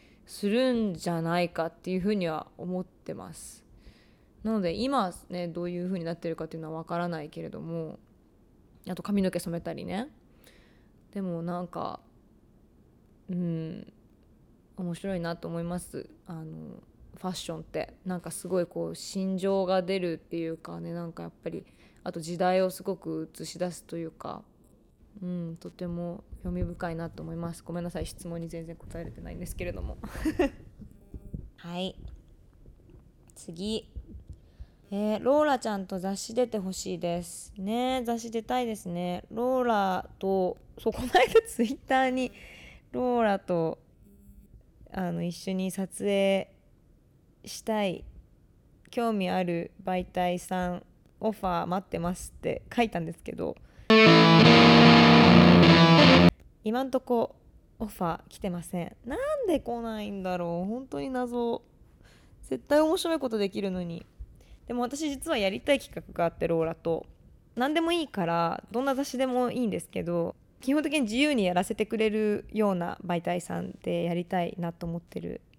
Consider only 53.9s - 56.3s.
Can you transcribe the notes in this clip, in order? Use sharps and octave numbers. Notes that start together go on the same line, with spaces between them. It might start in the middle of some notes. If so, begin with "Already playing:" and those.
Already playing: A3
E3
A3
E3 A#3
E3
F2
E3
D4
F2 C4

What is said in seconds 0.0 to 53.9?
するんじゃないかっていうふうには思ってます。なので今ねどういうふうになってるかっていうのは分からないけれどもあと髪の毛染めたりねでもなんかうん面白いなと思いますあのファッションってなんかすごいこう心情が出るっていうかねなんかやっぱりあと時代をすごく映し出すというかうんとても興味深いなと思います。ごめんなさい質問に全然答えれてないんですけれども。はい。次。えー、ローラちゃんと雑誌出てほしいですね。雑誌出たいですね。ローラとそうこの間 ツイッターにローラとあの一緒に撮影したい。興味ある媒体さんオファー待ってますって書いたんですけど